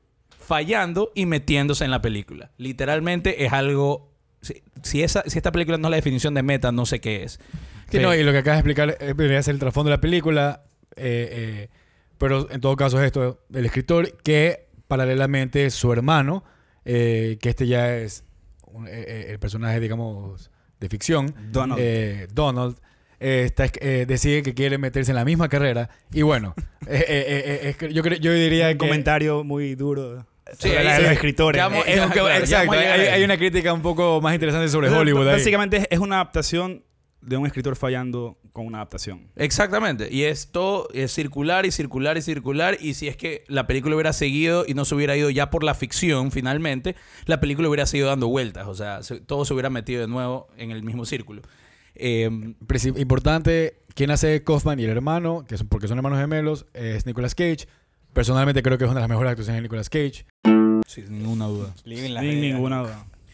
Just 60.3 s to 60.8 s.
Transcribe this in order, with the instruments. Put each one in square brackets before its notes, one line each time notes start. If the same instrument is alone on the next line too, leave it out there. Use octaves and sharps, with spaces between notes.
[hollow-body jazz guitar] A2 A3 E4